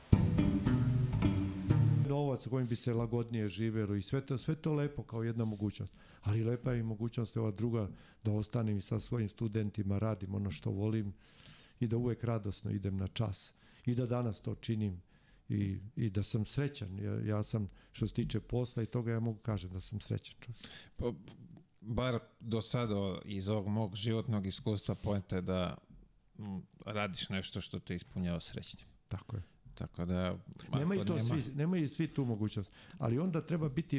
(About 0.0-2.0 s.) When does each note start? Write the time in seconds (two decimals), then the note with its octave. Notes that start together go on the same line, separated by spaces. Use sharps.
0.12 F#2 E3
0.37 D#1 C#2 G3 D4
0.65 D1 B2
1.12 G#1
1.25 F#2 D4
1.69 A2 D3 D#3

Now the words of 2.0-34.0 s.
novac u kojim bi se lagodnije živelo i sve to, sve to lepo kao jedna mogućnost. Ali lepa je i mogućnost ova druga da ostanem i sa svojim studentima, radim ono što volim i da uvek radosno idem na čas i da danas to činim i, i da sam srećan. Ja, ja sam, što se tiče posla i toga, ja mogu kažem da sam srećan. Pa, bar do sada iz ovog mog životnog iskustva poenta je da radiš nešto što te ispunjava srećnim. Tako je. Tako da... Nemaju ako to nema- svi, nemaju svi tu mogućnost. Ali onda treba biti